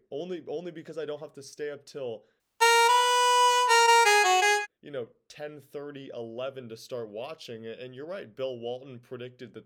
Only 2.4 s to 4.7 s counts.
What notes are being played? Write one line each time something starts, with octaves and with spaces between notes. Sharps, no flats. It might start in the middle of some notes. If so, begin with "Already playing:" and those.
A#4
B4
A#4
A#4
G#4
F#4
G#4